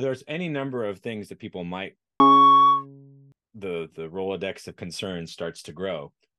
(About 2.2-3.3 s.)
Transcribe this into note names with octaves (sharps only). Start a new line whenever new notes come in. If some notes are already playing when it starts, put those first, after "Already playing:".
Already playing: C#3 C#6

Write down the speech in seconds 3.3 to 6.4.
the the rolodex of concerns starts to grow